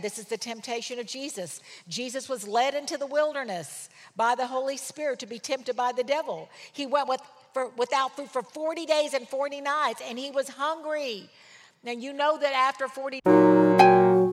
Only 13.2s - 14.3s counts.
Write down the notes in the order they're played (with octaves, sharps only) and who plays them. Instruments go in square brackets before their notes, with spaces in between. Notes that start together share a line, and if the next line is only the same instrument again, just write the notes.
[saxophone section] A#2 [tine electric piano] F#3 [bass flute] D#4
[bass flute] F#4 [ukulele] G5 G#5